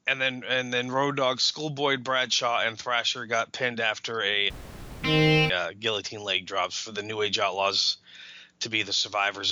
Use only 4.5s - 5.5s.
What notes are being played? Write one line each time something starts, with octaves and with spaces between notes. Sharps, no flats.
D#3 C4